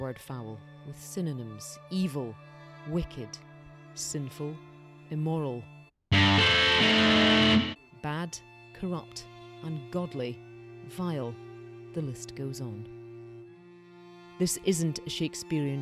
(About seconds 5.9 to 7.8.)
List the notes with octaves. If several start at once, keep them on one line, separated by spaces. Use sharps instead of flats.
G2
A4 C5
A3 D#4